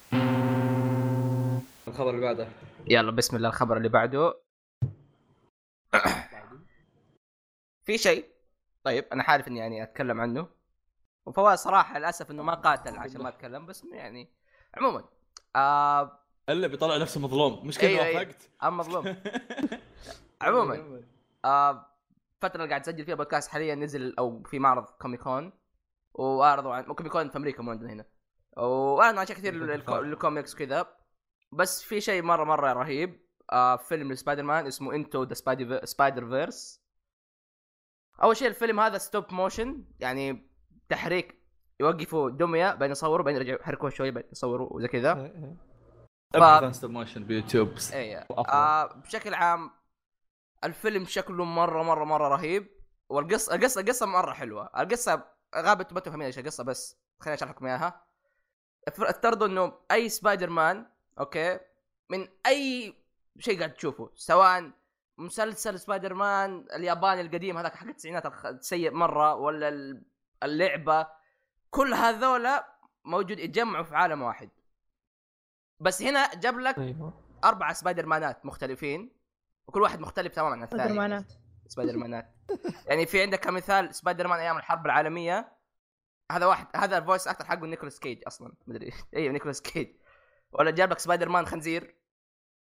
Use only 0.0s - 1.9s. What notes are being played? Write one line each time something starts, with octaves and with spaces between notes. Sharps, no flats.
B2 C4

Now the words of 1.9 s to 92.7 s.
الخبر اللي بعده. يلا بسم الله الخبر اللي بعده. في شيء؟ طيب أنا عارف إني يعني أتكلم عنه. وفواز صراحة للأسف إنه ما قاتل عشان ما أتكلم بس يعني عموما آه إلا بيطلع نفسه مظلوم. مش كذا أيوة، أيوة. وافقت؟ اما مظلوم. عموما. آه الفترة اللي قاعد اسجل فيها بودكاست حاليا نزل أو في معرض كوميكون وأعرضوا عن Comic-Con في أمريكا مو عندنا هنا. واعلنوا عن اشياء كثير للكو- للكوميكس وكذا. بس في شيء مره مرة رهيب. آه فيلم لسبايدر مان اسمه Into the Spider-Verse أول شيء الفيلم هذا stop motion يعني تحريك يوقفوا دمية بعدين يصوروا بعدين يرجعوا يحركوه شوي بعدين يصوروا وزي كذا. إيه، إيه. عن ستوب موشن بيوتيوب اي أفضل. آه بشكل عام الفيلم شكله مرة مرة مرة رهيب. والقصة القصة القصة مرة حلوة. القصة غابت ما تفهمين إيش القصة بس. خليني أشرح لكم إياها. افترضوا إنه أي سبايدر مان okay من أي شيء قاعد تشوفه سواء مسلسل سبايدر مان الياباني القديم هذاك حق التسعينات الخ- سيء مرة ولا ال- اللعبة كل هذولا موجود يتجمعوا في عالم واحد. بس هنا جاب لك أيوه. أربع سبايدر مانات مختلفين. وكل واحد مختلف تماما عن الثاني. سبايدر مانات. سبايدر مانات يعني في عندك كمثال سبايدر مان أيام الحرب العالمية. هذا واحد هذا ال voice actor حقه نيكولاس كيج أصلا. مدري أيوه نيكولاس كيج. ولا جاب لك سبايدر مان خنزير.